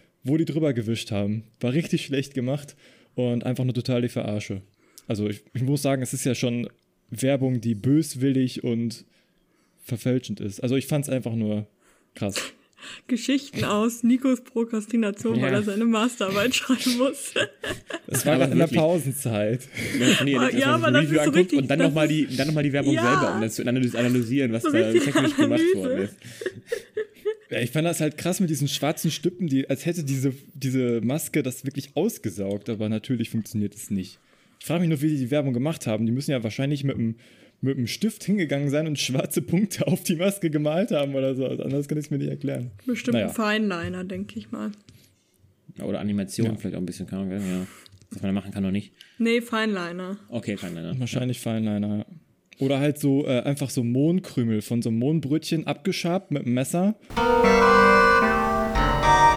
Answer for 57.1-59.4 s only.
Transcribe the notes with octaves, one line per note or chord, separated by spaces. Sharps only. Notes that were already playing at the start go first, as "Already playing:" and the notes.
A#3 B3
G3 E5 F5 C#6
B4 C5 D5
A3 G4
F#1 D3 C4 A#5
F#3 D#4 A#5 D6